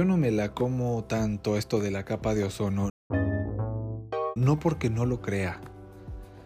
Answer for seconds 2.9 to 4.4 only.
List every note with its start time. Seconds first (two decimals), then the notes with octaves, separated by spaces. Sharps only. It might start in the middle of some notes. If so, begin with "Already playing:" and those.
3.10 E2 G2 G#3 C#4 D#5 A6
3.44 A#1 G#2
3.59 B1 A2
4.12 G4 A#4 D#5 G5 C#6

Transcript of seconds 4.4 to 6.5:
no porque no lo crea,